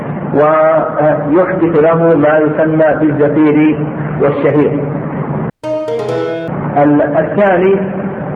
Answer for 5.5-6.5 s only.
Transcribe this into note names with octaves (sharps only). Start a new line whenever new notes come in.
D#4
A#3
G#3
E3